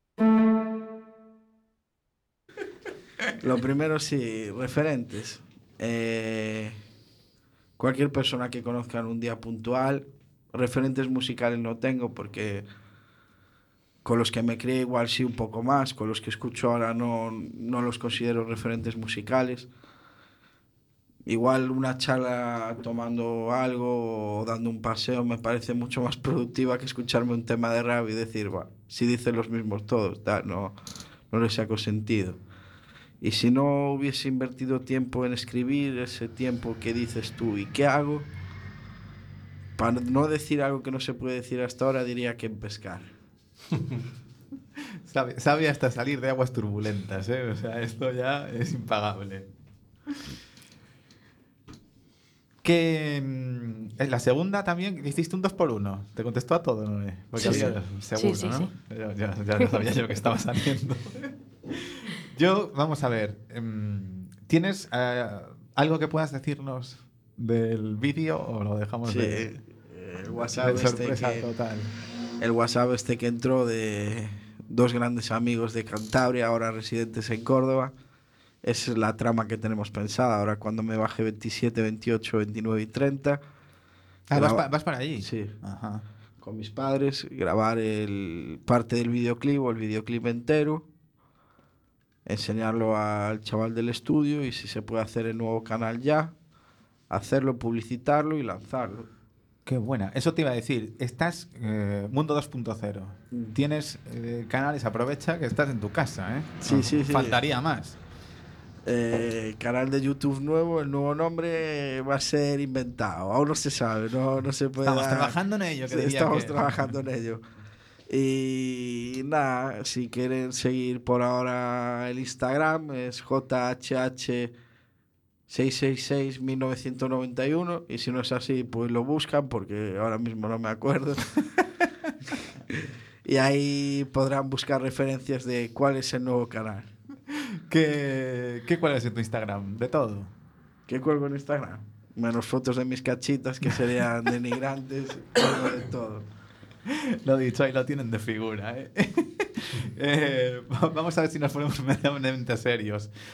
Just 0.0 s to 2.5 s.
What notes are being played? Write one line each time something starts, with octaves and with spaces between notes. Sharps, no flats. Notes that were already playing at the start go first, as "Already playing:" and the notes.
A3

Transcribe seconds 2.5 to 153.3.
Lo primero sí, referentes. Eh, cualquier persona que conozca en un día puntual, referentes musicales no tengo porque con los que me crié igual sí un poco más, con los que escucho ahora no, no los considero referentes musicales. Igual una charla tomando algo o dando un paseo me parece mucho más productiva que escucharme un tema de rap y decir, va, si dicen los mismos todos, tal, no, no le saco sentido. Y si no hubiese invertido tiempo en escribir ese tiempo que dices tú y qué hago, para no decir algo que no se puede decir hasta ahora, diría que en pescar. Sabe, sabe hasta salir de aguas turbulentas, ¿eh? O sea, esto ya es impagable. Que mm, en la segunda también hiciste un 2 por 1 Te contestó a todo, ¿no? Porque Sí, había sí. seguro, Sí, sí, ¿no? sí. Ya, ya- ya no sabía yo que estaba saliendo. yo, vamos a ver. em, ¿Tienes eh, algo que puedas decirnos del vídeo o lo dejamos Sí, de, el WhatsApp de este que- total? el WhatsApp este que entró de dos grandes amigos de Cantabria, ahora residentes en Córdoba. Esa es la trama que tenemos pensada. Ahora cuando me baje 27, 28, 29 y 30, Ah, vas, graba- pa- vas para allí. Sí. Ajá. con mis padres, grabar el parte del videoclip o el videoclip entero, enseñarlo al chaval del estudio y si se puede hacer el nuevo canal ya, hacerlo, publicitarlo y lanzarlo. Qué buena. Eso te iba a decir. Estás eh, Mundo 2.0. Mm. Tienes eh, canales, aprovecha que estás en tu casa, ¿eh? Sí, No, sí, sí. Faltaría más. Eh, canal de YouTube nuevo, el nuevo nombre va a ser inventado, aún no se sabe, no, no se puede. Estamos dar- trabajando en ello, que estamos que- trabajando en ello. Y nada, si quieren seguir por ahora el Instagram es JHH 666-1991 y si no es así, pues lo buscan porque ahora mismo no me acuerdo. y ahí podrán buscar referencias de cuál es el nuevo canal. ¿Qué, qué cuál es en tu Instagram? De todo. ¿Qué cuelgo en Instagram? Menos fotos de mis cachitas que serían denigrantes, cuelgo de todo. Lo dicho, ahí lo tienen de figura. ¿eh? Eh, va- vamos a ver si nos ponemos medianamente serios.